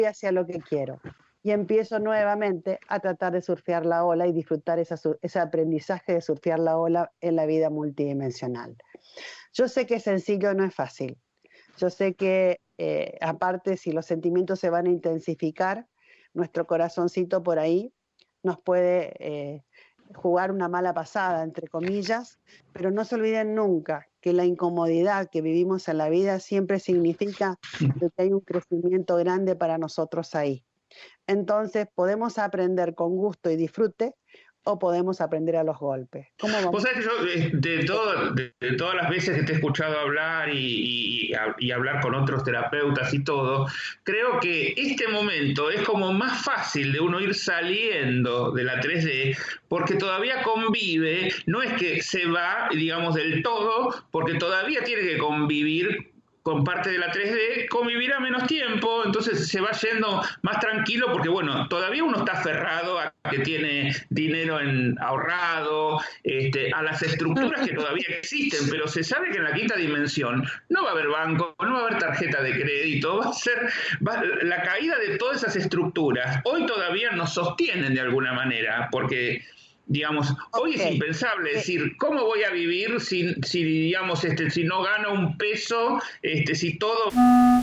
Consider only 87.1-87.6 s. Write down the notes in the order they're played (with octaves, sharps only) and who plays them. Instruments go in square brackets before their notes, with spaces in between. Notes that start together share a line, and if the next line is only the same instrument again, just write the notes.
[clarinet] B3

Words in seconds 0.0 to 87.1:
hacia lo que quiero. Y empiezo nuevamente a tratar de surfear la ola y disfrutar ese aprendizaje de surfear la ola en la vida multidimensional. Yo sé que sencillo no es fácil. Yo sé que, eh, aparte, si los sentimientos se van a intensificar, nuestro corazoncito por ahí nos puede eh, jugar una mala pasada, entre comillas, pero no se olviden nunca que la incomodidad que vivimos en la vida siempre significa que hay un crecimiento grande para nosotros ahí. Entonces podemos aprender con gusto y disfrute o podemos aprender a los golpes. ¿Cómo Vos sabés que yo, eh, de, de, todas las veces que te he escuchado hablar y, y, hablar con otros terapeutas y todo, creo que este momento es como más fácil de uno ir saliendo de la 3D porque todavía convive, no es que se va, digamos, del todo, porque todavía tiene que convivir con parte de la 3D, convivirá menos tiempo, entonces se va yendo más tranquilo porque, bueno, todavía uno está aferrado a que tiene dinero en ahorrado, este, a las estructuras que todavía existen, pero se sabe que en la quinta dimensión no va a haber banco, no va a haber tarjeta de crédito, va a ser la caída de todas esas estructuras. Hoy todavía nos sostienen de alguna manera, porque Digamos, hoy es impensable decir, ¿cómo voy a vivir si, si, digamos, este, si no gano un peso, este, si todo